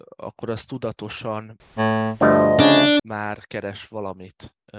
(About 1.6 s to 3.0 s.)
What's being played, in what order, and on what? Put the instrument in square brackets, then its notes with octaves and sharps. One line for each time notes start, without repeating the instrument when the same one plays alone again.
[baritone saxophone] A2
[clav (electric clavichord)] D2 F3 A3 [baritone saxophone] G2 [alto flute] D#5
[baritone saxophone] C#3 [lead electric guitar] D4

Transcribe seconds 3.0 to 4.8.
már keres valamit.